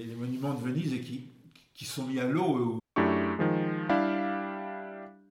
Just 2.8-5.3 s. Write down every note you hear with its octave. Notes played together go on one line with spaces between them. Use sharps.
F#2 A3 D4 E4 G4 C#6
D#3 F3 G#3
G3 D4 E4 G4 F5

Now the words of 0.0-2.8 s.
les monuments de Venise et qui, qui sont mis à l'eau